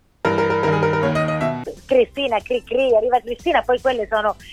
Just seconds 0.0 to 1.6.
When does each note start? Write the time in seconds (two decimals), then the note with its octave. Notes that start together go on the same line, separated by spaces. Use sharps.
0.25 G2 E3 A#4
0.38 A#4
0.50 A#4
0.63 G2 D#3 A#4
0.73 G#4
0.83 A#4
0.93 A#4
1.02 D#2 D#3 C#5
1.15 D#5
1.28 D#5
1.41 B2 E5